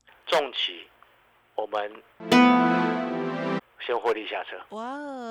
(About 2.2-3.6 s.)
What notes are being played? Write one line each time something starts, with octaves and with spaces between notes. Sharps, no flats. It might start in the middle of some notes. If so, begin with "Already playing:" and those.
Already playing: F3 A3 E4
B3 B4
E3 G3 C4 G4